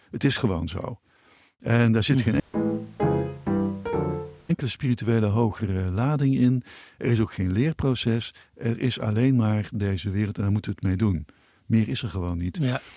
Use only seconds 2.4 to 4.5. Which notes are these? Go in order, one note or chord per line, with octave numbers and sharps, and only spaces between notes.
A2 E3 G#3
F2 C#3 E3 G#3 G#4
G2 E3 G3
A#4
F2 D3 F#3 A4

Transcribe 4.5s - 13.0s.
enkele spirituele hogere lading in. Er is ook geen leerproces. Er is alleen maar deze wereld en daar moeten we het mee doen. Meer is er gewoon niet. Ja.